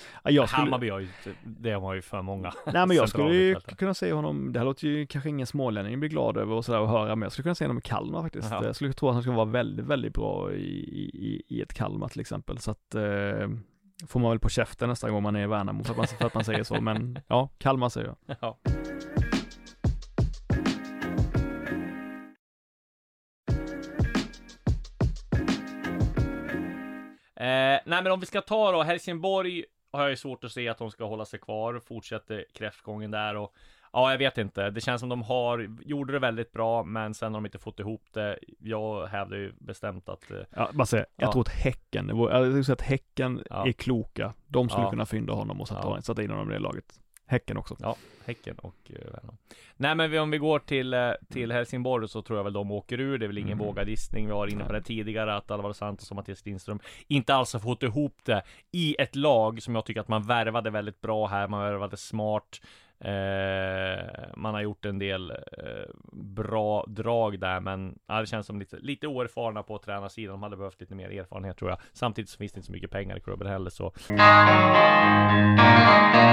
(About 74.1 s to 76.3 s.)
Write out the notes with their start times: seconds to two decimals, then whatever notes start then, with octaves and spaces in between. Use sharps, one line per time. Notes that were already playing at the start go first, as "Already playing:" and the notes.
Already playing: G#2
74.19 D#3 G#3
74.47 D#3 F#3
74.74 F3 G#3
75.02 G#2
75.30 G#2
75.58 A#2 D#3 A#3
75.77 A#3
75.86 D#3 G#3
76.13 A#2 D#3 A#3